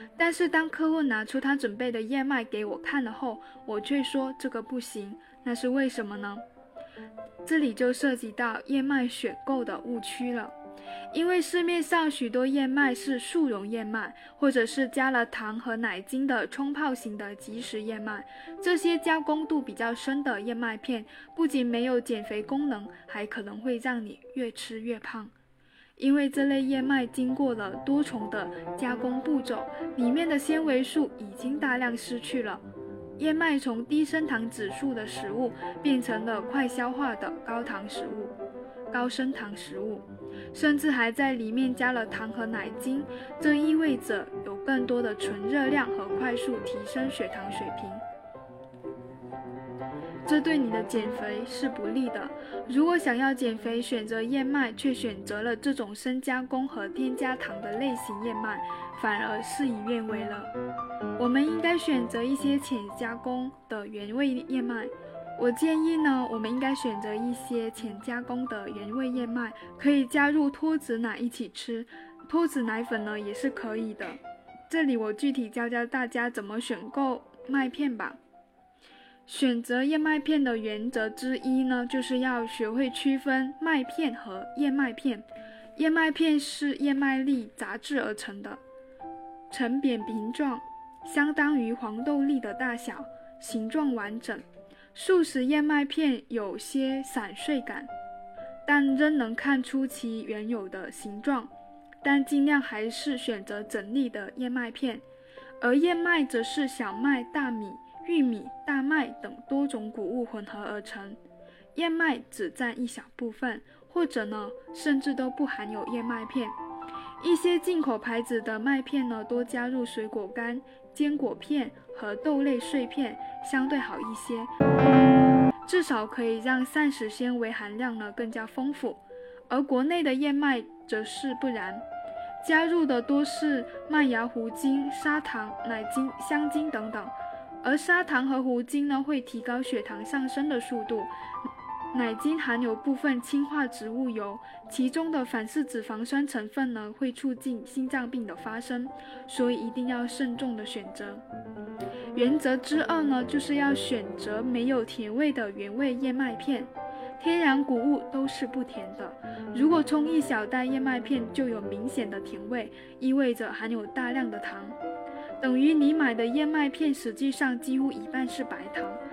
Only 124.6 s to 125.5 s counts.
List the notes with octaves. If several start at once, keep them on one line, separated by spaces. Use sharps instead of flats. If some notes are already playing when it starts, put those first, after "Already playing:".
Already playing: F#1 F2 D3 F3 A3 C#4
C4
C#4
C4